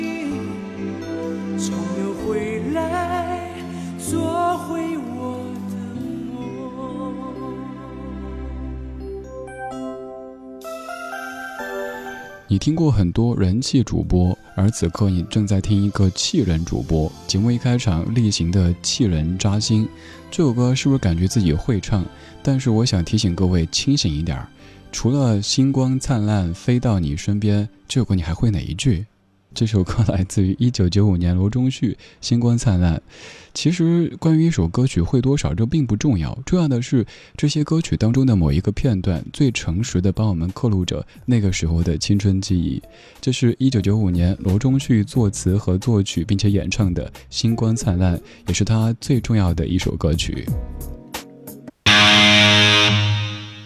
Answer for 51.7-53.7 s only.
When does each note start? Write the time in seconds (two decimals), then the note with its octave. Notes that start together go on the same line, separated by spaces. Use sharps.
51.87 G#2